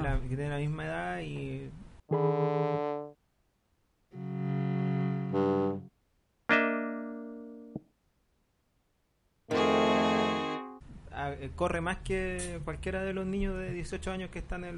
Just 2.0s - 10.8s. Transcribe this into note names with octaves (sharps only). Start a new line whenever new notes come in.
D3 D#3 G#4 B5
C#3 F#3
G2
A#3 D4 D#5 E5
F2 D#3 A3 C4 F#4 G#4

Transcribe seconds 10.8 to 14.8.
a- eh, corre más que cualquiera de los niños de 18 años que están en